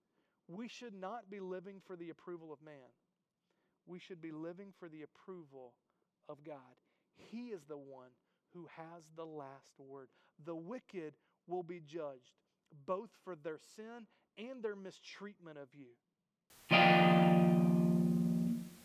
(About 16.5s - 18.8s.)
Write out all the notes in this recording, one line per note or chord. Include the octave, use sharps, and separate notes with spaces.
D#2 F3 D5 D#5 F5 G5